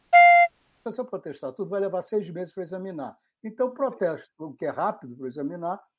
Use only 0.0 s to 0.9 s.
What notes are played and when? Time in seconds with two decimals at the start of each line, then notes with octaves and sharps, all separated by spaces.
0.13 F5